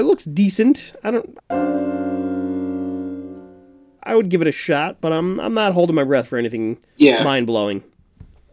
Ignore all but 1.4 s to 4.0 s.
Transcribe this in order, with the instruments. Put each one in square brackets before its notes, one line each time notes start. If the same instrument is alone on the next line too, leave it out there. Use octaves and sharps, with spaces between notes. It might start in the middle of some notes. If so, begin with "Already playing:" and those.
[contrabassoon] F#2 [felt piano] D4 C5 F5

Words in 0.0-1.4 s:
It looks decent. I don't.